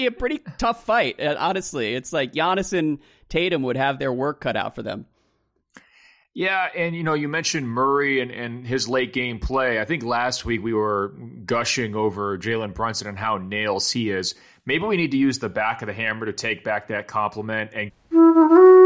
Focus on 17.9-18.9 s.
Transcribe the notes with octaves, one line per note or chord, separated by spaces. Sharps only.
E4
E4
D#4
E4
F#4